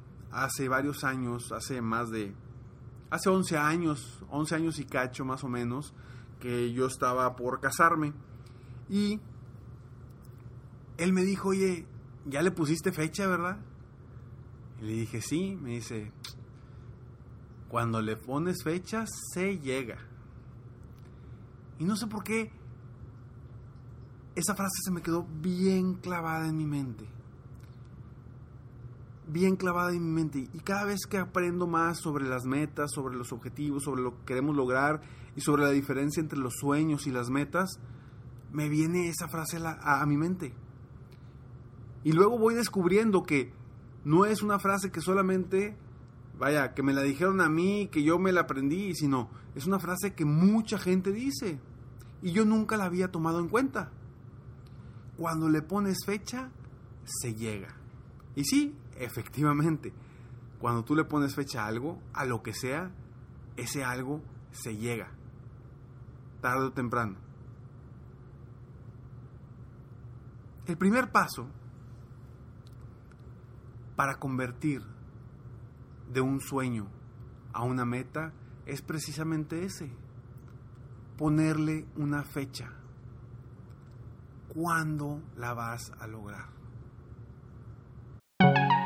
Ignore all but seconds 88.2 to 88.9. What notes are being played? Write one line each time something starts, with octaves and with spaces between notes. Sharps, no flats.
C#3 F#3 F#5
G#5
A#5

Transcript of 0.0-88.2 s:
hace varios años, hace más de, hace 11 años, 11 años y cacho más o menos, que yo estaba por casarme. Y él me dijo, oye, ya le pusiste fecha, ¿verdad? Y le dije, sí, me dice, cuando le pones fecha, se llega. Y no sé por qué esa frase se me quedó bien clavada en mi mente. Bien clavada en mi mente. Y cada vez que aprendo más sobre las metas, sobre los objetivos, sobre lo que queremos lograr y sobre la diferencia entre los sueños y las metas, me viene esa frase a, a mi mente. Y luego voy descubriendo que no es una frase que solamente, vaya, que me la dijeron a mí, que yo me la aprendí, sino es una frase que mucha gente dice y yo nunca la había tomado en cuenta. Cuando le pones fecha, se llega. Y sí, efectivamente, cuando tú le pones fecha a algo, a lo que sea, ese algo se llega, tarde o temprano. El primer paso para convertir de un sueño a una meta es precisamente ese, ponerle una fecha. ¿Cuándo la vas a lograr?